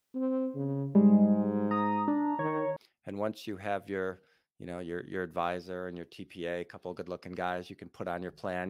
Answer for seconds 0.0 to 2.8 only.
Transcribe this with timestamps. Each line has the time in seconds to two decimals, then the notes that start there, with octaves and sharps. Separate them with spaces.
0.15 C4
0.55 C#3
0.95 G#2 G3 G#3
1.71 A#5 D#6
2.08 D4
2.39 D#3 C#5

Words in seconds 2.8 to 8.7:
And once you have your, you know, your your advisor and your TPA, a couple of good-looking guys you can put on your plan.